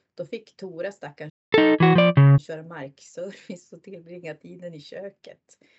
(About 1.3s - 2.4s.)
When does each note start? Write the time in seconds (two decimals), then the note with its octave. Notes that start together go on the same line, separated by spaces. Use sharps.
1.54 D#4 A4
1.80 E3 F#4
1.95 F3 D5
2.17 C#3